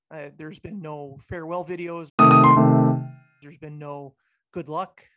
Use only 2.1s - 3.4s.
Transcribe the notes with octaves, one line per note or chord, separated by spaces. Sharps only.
C3 D#3 A3 D#6
D#6
C6
C3 D#3 A3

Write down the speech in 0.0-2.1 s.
Uh, there's been no farewell videos.